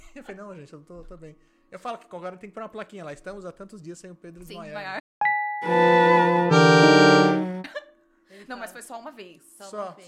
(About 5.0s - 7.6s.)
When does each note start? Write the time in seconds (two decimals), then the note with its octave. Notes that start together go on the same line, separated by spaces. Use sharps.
5.21 G#5 B6
5.66 F3 B4 A5
6.51 D3 E3 G4 A#4
6.83 F#3 D#4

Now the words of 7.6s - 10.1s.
desmaiar. Ele Não, mas foi só uma vez. Só Só, uma vez.